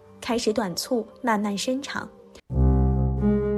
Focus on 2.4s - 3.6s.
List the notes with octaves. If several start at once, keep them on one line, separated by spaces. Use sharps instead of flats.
C2
G#3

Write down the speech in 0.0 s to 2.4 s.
开始短促，慢慢伸长。